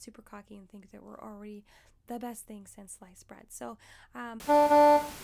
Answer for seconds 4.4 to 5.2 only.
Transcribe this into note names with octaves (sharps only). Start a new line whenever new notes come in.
D4
D4